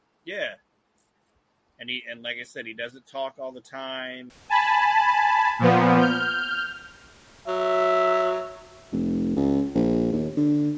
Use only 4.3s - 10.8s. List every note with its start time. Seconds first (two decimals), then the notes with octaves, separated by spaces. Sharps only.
4.49 G#5 A5 B5
5.59 A#2 F3 B3
5.99 F6 G6
7.48 F#3 E5
8.92 F1
9.36 C#2
9.75 A#1
10.12 D#2
10.37 D3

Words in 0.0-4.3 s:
yeah. And he and like I said, he doesn't talk all the time.